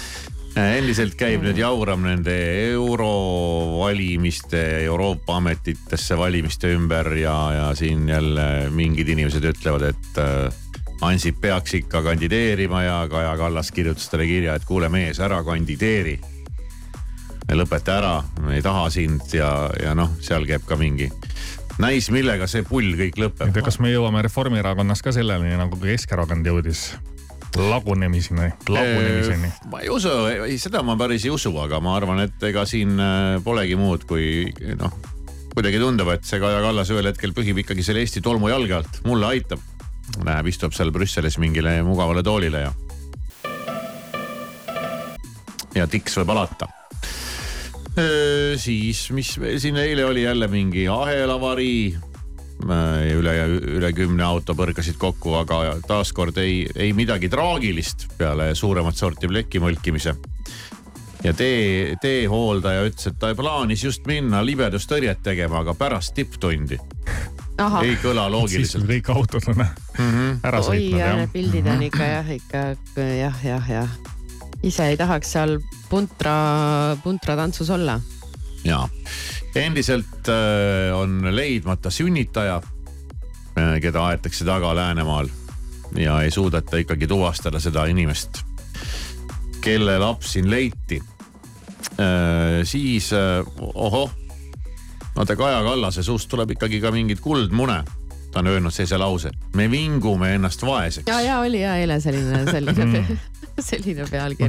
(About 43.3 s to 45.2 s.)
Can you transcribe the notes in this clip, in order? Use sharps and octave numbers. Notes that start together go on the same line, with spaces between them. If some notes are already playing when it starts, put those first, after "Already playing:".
D5
E5
D5
E5
D5
E5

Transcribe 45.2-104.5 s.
ja tiks võib alata. siis, mis veel siin eile oli jälle mingi ahelavarii üle, üle kümne auto põrkasid kokku, aga taaskord ei, ei midagi traagilist peale suuremat sorti pleki mõlkimise. ja tee, teehooldaja ütles, et ta plaanis just minna libedustõrjet tegema, aga pärast tipptundi. ahah, ei kõla siis loogiliselt. kui kõik autod on ära oi sõitnud ja jah pildid on ikka jah, ikka jah, jah, jah. ise ei tahaks seal puntra, puntratantsus olla. Ja endiselt äh, on leidmata sünnitaja, keda aetakse taga Läänemaal ja ei suudeta ikkagi tuvastada seda inimest, kelle laps siin leiti. siis äh, ohoh, vaata Kaja Kallase suust tuleb ikkagi ka mingit kuldmune. ta on öelnud sellise lause, me vingume ennast vaeseks. ja, ja oli ja eile selline, selline, selline ma pealkiri.